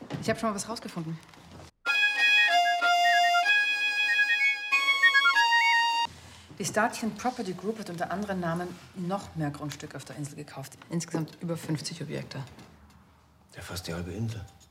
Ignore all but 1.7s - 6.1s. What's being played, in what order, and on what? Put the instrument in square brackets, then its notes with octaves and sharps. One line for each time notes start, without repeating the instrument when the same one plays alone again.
[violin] G#5 [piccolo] F6
[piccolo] G#6
[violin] G#5 [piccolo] A#6
[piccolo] A#6
[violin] F5 [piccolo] G#6
[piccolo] G#6
[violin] F5 [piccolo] F6
[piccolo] A#6
G#6
A#6
F6
[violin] G#5 [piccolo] G#6
[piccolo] A#6
G#6
A#6
C#7
[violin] C#6 [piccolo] D#7
[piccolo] C#7
A#6
G#6
F6
[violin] A#5 [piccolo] G#6
[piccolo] A#6
C#7
A#6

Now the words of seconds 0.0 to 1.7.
Ich habe schon mal was rausgefunden.